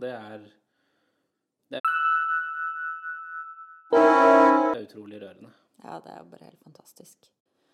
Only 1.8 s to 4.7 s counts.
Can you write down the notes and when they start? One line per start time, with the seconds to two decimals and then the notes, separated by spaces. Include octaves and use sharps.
1.85 E6 F#6
3.93 C4 C#4 D#4 E4 A#4